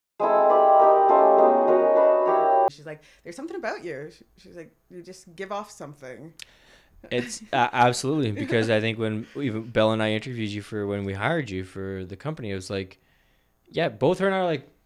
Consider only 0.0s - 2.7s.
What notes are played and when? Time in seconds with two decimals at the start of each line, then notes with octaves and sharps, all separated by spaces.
0.19 G#3 C4 E4 A4
0.49 E4 G4 B4 D5
0.79 D#4 G4 A#4
1.08 A3 C#4 F4 A4
1.37 G#3 B3 D#4 F#4
1.67 C#4 F#4 A#4 D#5
1.96 D4 F#4 B4 E5
2.26 E4 G4 A#4 C#5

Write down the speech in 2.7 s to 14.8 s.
She's like, "There's something about you." She, she's like, "You just give off something." It's uh, absolutely because I think when even Bella and I interviewed you for when we hired you for the company, it was like, yeah, both her and I are like,